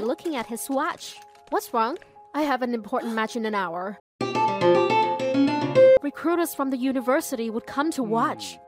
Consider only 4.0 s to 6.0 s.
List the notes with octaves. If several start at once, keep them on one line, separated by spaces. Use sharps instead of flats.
G4
A4
G3
F3
G4
A4
F2
C4
C#4
D4
C#3
C5